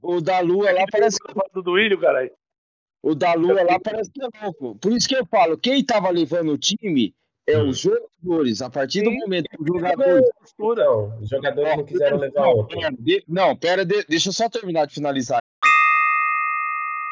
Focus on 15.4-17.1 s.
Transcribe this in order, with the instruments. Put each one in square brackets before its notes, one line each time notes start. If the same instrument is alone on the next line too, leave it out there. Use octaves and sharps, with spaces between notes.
[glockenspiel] D6 D#6 A#6 C7 D#7 E7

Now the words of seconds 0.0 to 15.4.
o da Lua lá parece que, Do Duílio, caralho. o da Lua lá parece que é louco. Por isso que eu falo, quem tava levando o time é Hum. os jogadores. A partir do Sim. momento que os jogadores. Não, os jogadores não quiseram levar Não, ontem. pera, de- não, pera, de- deixa eu só terminar de finalizar